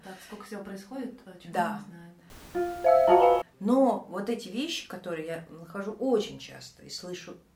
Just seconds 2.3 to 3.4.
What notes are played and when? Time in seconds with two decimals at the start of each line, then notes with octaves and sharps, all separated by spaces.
2.55 F4
2.84 C5 E5 F5 E6
3.07 F4 F#4 D#5 F5 A5 A#5
3.20 B4 F5 G#5 B5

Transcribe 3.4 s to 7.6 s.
Но вот эти вещи, которые я нахожу очень часто и слышу